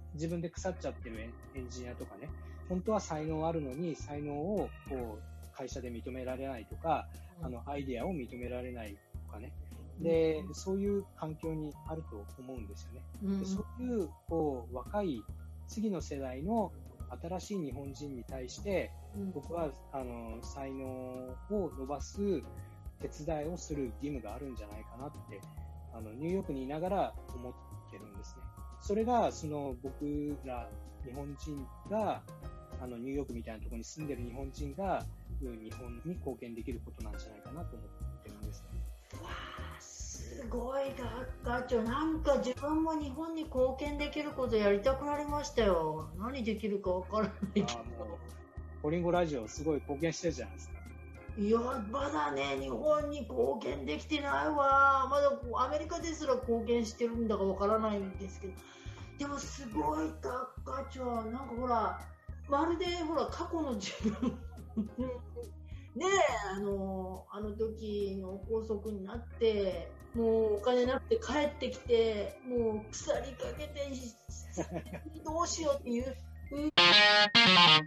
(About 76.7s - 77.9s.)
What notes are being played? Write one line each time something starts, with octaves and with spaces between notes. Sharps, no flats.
F3
G#3
A#3
F#3
F3
D#3